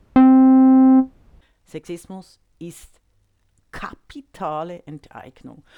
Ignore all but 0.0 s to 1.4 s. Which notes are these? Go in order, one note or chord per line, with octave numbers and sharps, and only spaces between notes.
C4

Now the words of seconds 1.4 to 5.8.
Sexismus ist kapitale Enteignung.